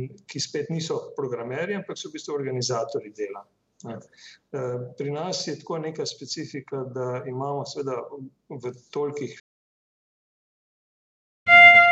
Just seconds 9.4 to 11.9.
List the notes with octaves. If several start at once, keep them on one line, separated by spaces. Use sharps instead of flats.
F5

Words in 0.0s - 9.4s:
ki spet niso programerji, ampak so v bistvu organizatori dela. Ja. Eh, pri nas je tako neka specifika, da imamo v tolikih